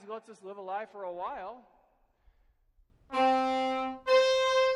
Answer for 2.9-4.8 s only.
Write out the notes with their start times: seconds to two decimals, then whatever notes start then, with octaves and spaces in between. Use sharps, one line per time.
3.12 C4
4.07 C5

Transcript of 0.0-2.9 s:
He lets us live a life for a while.